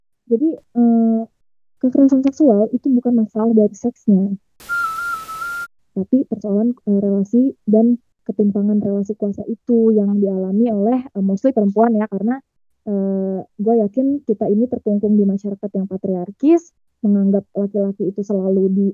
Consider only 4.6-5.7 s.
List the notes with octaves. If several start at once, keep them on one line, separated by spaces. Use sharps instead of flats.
F6
E6
F6
E6
E6
F6